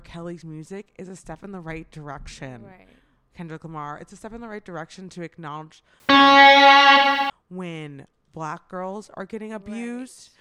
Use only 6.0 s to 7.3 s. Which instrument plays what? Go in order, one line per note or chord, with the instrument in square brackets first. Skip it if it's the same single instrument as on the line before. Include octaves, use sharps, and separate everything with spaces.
[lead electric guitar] C#4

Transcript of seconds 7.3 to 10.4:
when black girls are getting abused.